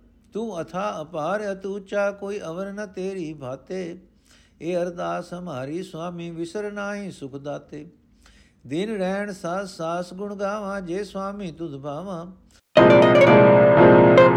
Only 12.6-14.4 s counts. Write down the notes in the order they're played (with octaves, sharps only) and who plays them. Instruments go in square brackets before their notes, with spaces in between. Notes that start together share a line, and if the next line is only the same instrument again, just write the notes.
[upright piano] C2 A#2 F3 G#3 C4 [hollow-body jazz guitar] D#5
[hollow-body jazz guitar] D5
D#5
D5
C#5
[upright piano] C2 A#2 F3 G#3 C4 [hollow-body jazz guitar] D5
[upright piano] C2 A#2 F3 G#3 C4
[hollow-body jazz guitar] C5